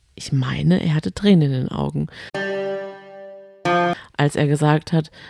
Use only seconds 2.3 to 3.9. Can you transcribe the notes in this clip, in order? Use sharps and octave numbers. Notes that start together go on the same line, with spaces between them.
G3
F3